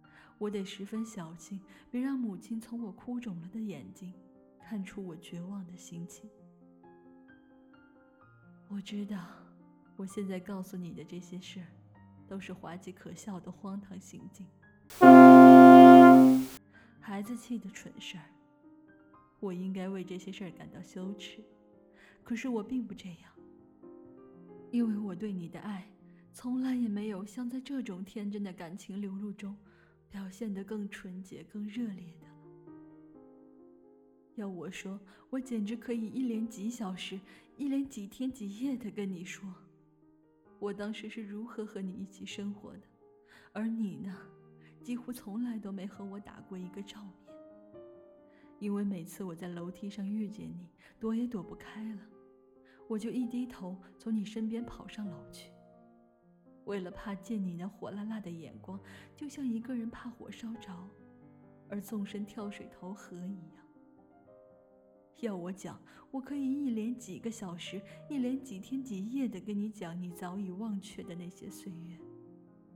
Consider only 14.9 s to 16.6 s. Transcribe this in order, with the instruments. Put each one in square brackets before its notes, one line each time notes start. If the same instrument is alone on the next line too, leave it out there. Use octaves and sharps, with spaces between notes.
[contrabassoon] C3 [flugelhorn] F4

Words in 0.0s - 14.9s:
我得十分小心，别让母亲从我哭肿了的眼睛看出我绝望的心情。我知道，我现在告诉你的这些事，都是滑稽可笑的荒唐行径，